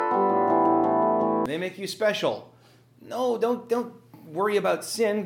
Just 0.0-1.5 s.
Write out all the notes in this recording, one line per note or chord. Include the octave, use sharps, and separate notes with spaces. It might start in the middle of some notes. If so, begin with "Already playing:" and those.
Already playing: D4 F4 A4 B4
G3 B3
A2
E3 A3
A2
E3 A3
A2
E3 A3